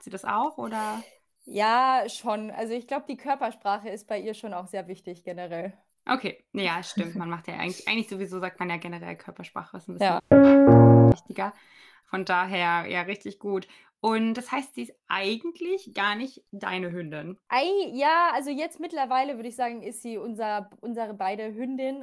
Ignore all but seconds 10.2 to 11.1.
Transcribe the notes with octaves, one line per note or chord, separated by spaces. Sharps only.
C#4
A#2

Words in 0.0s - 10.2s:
sie das auch, oder? Ja, schon. Also ich glaube, die Körpersprache ist bei ihr schon auch sehr wichtig generell. Okay, ja, stimmt. Man macht ja eigentlich, eigentlich sowieso sagt man ja generell Körpersprache ist ein bisschen ja.